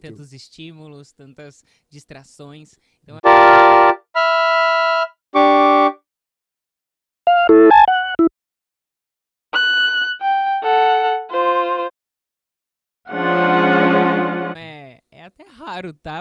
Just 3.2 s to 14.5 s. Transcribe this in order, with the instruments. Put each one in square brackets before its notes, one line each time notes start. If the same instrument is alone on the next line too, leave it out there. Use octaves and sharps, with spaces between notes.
[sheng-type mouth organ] F4 G4 A#4 D5 A5
E5 B5 F6
D4 G4 C#6 D6
[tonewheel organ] F5
E4 A4
G#5 A5
F#5
E4
[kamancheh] F#6
G5
A4 F#5
F4 C5
[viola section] F3 G#3 C#4 D4 F4 F#5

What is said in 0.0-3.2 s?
tem tantos estímulos, tantas distrações. Então Uhum.